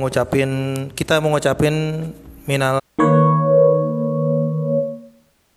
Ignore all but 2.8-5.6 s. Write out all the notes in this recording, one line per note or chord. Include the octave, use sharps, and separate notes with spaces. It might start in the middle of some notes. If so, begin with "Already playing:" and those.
D#3 A#3 B4 C#5